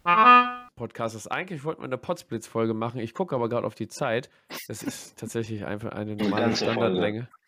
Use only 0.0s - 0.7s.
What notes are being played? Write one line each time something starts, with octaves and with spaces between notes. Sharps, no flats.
F3
A3
B3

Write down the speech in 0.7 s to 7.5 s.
Podcasts. Eigentlich wollten wir eine Potsblitz-Folge machen. Ich gucke aber gerade auf die Zeit. Es ist tatsächlich einfach eine normale Standardlänge.